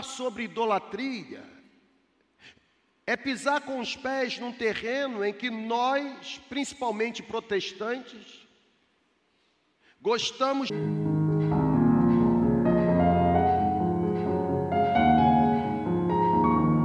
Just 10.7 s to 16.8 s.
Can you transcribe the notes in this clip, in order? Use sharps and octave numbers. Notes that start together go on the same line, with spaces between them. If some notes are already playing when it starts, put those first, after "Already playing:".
Already playing: D#3 G#3
G#2
D#3
G#3
C2
A#2
F3
C#2
C#3
F3 D#5
F2
F5
C3
G#3 F#5
G#2
F3
G#3
F#2
C#3
G#3 F5
D#2 F#5
C#3 G#5
G#3
G#2
F3
G#3 A#5
D#2
C#6
D#3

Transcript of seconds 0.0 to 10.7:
sobre idolatria é pisar com os pés num terreno em que nós, principalmente protestantes, gostamos